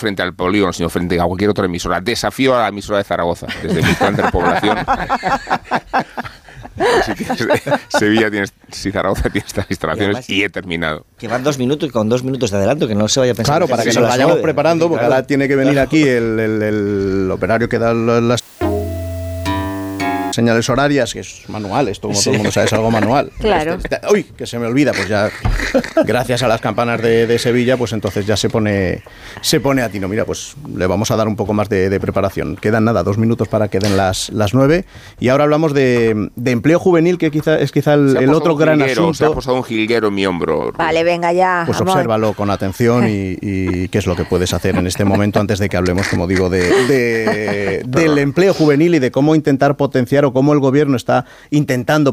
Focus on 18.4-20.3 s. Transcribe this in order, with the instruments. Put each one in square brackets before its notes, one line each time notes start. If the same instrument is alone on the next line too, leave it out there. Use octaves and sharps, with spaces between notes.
[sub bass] F2 [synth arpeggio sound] G#3 D#4 F4 [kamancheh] E5
[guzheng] G2
[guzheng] F#2 [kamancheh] F5 G#5 [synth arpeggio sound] C#7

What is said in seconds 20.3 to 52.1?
señales horarias, que es manual, esto como todo el mundo sabe, es algo manual. Claro. Este, este, uy, que se me olvida, pues ya, gracias a las campanas de, Sevilla, pues entonces ya se pone, se pone a tino. Mira, pues le vamos a dar un poco más de, preparación. Quedan nada, dos minutos para que den las, las nueve. Y ahora hablamos de, empleo juvenil, que quizá es quizá el, otro gran asunto. Se ha posado un jilguero en mi hombro. Vale, venga ya. Pues obsérvalo con atención y, qué es lo que puedes hacer en este momento antes de que hablemos, como digo, de, del empleo juvenil y de cómo intentar potenciar o cómo el gobierno está intentando